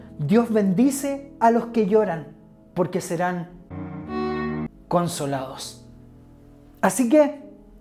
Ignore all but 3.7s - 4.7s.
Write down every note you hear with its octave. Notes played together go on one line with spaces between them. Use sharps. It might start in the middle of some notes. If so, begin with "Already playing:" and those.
Already playing: F#2 D#3
D#2 D#3 F#4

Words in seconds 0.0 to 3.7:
Dios bendice a los que lloran porque serán